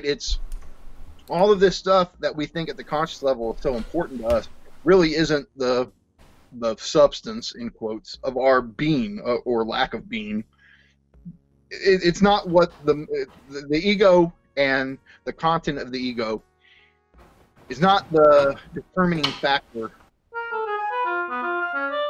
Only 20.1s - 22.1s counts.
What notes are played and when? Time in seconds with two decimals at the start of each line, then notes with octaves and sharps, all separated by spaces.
20.34 A#4
20.52 A4
20.66 G#4
20.78 G#5
20.91 B4
21.05 F4
21.30 B3
21.43 F4
21.61 F5
21.74 C#4
21.91 D5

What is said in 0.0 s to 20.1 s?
It's all of this stuff that we think at the conscious level is so important to us really isn't the the substance in quotes of our being uh, or lack of being. It, it's not what the, the the ego and the content of the ego is not the determining factor